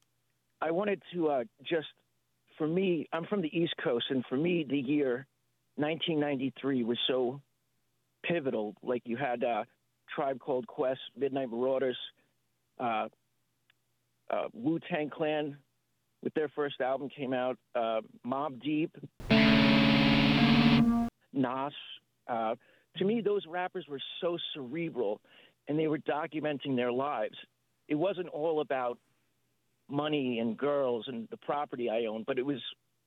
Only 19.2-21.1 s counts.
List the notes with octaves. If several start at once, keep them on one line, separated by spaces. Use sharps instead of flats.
D3 A3 C#4
A#3